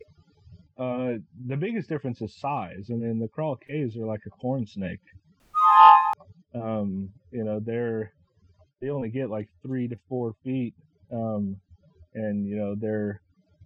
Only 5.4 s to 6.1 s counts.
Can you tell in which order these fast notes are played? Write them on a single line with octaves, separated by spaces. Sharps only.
D#6 C6 A5 G#5